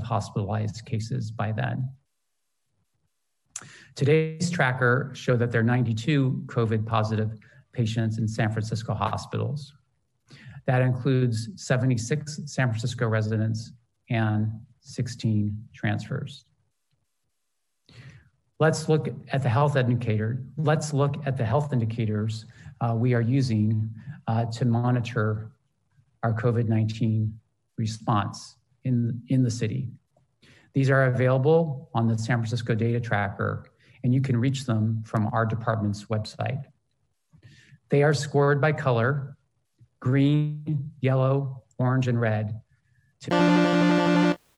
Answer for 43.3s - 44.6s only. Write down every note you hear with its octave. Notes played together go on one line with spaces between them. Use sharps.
F3 D4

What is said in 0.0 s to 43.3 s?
hospitalized cases by then. Today's tracker showed that there are 92 COVID positive patients in San Francisco hospitals. That includes 76 San Francisco residents and 16 transfers. Let's look at the health indicator. Let's look at the health indicators uh, we are using uh, to monitor our COVID 19 response in, in the city. These are available on the San Francisco Data Tracker, and you can reach them from our department's website. They are scored by color green, yellow, orange, and red to